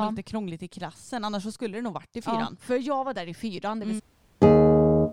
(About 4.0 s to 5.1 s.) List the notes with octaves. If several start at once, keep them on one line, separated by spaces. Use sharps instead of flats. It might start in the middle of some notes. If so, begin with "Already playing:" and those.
D#2 G#4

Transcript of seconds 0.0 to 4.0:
var lite krångligt i klassen. Annars så skulle det nog varit i fyran. Ja, för jag var där i fyran, det vill Mm.